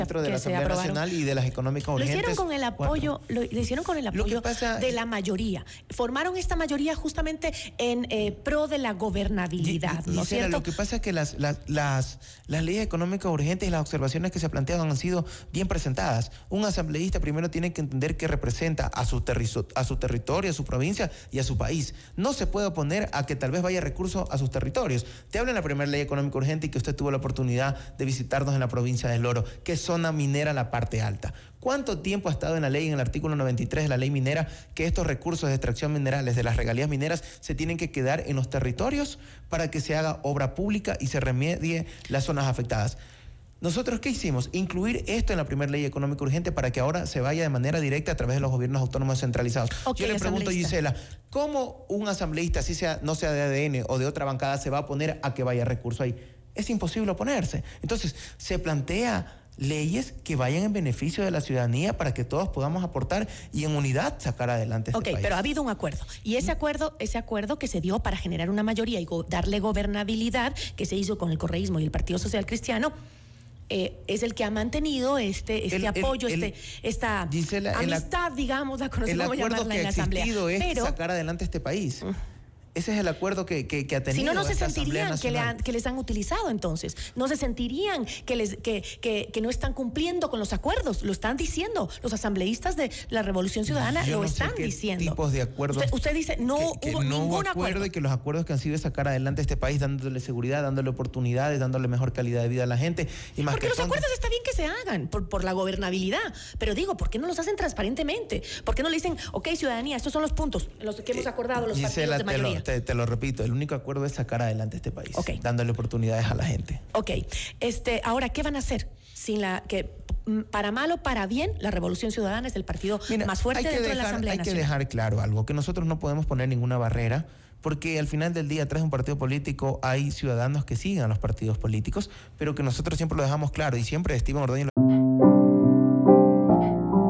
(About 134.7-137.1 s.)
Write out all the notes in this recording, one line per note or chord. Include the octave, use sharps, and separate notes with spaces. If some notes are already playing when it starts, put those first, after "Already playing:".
C3
G3 D4 G4 C5
C3
G3 D4 G4 C5
A#1
G3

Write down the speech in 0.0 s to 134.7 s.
dentro de que la se Asamblea. Nacional y de las económicas Lo urgentes. hicieron con el apoyo, lo, lo hicieron con el Lo apoyo pasa- de la mayoría. Formaron esta mayoría justamente en eh, pro de la gobernabilidad, Gi- ¿no es Gisela, cierto? Lo que pasa es que las, las, las, las leyes económicas urgentes y las observaciones que se plantean han sido bien presentadas. Un asambleísta primero tiene que entender que representa a su, a su territorio, a su provincia y a su país. No se puede oponer a que tal vez vaya recursos a sus territorios. Te hablo en la primera ley económica urgente y que usted tuvo la oportunidad de visitarnos en la provincia del Oro, que es zona minera la parte alta. ¿Cuánto tiempo ha estado en la ley, en el artículo 93 de la ley minera, que estos recursos de extracción minerales, de las regalías mineras, se tienen que quedar en los territorios para que se haga obra pública y se remedie las zonas afectadas? ¿Nosotros qué hicimos? Incluir esto en la primera ley económica urgente para que ahora se vaya de manera directa a través de los gobiernos autónomos centralizados. Ok, Yo le pregunto, asambleísta. Gisela, ¿cómo un asambleísta, si sea, no sea de ADN o de otra bancada, se va a oponer a que vaya recurso ahí? Es imposible oponerse. Entonces, se plantea leyes que vayan en beneficio de la ciudadanía para que todos podamos aportar y en unidad sacar adelante este Ok, país. pero ha habido un acuerdo. Y ese acuerdo, ese acuerdo que se dio para generar una mayoría y go- darle gobernabilidad, que se hizo con el correísmo y el Partido Social Cristiano, eh, es el que ha mantenido este, este El- el- apoyo, el- este, esta Gisela, el amistad, digamos, la el conocemos cómo acuerdo llamarla que en la ha Asamblea. es Pero sacar adelante este país. Ese es el acuerdo que, que, que ha tenido si no, no se sentirían que, le han- que les han utilizado entonces. No se sentirían que, les, que, no están cumpliendo con los acuerdos. Lo están diciendo. Los asambleístas de la Revolución Ciudadana lo no sé están qué diciendo. tipos de acuerdos Usted, usted dice, no hubo no ningún hubo acuerdo y que los acuerdos que han sido sacar adelante este país dándole seguridad, dándole oportunidades, dándole mejor calidad de vida a la gente y más Porque que los acuerdos está bien que se hagan por, por la gobernabilidad, pero digo, ¿por qué no los hacen transparentemente? ¿Por qué no le dicen, ok, ciudadanía, estos son los puntos en los que hemos acordado los Eh, Gisela, partidos de te mayoría? lo, te, te lo repito, el único acuerdo es sacar adelante este país, dándole oportunidades a la gente. Ok, este, ahora, ¿qué van a hacer sin la que mm, para mal o para bien, la Revolución Ciudadana es el partido más fuerte dentro de la Asamblea Hay que dejar claro algo, que nosotros no podemos poner ninguna barrera porque al final del día, atrás de un partido político, hay ciudadanos que siguen a los partidos políticos, pero que nosotros siempre lo dejamos claro, y siempre Steven Ordóñez lo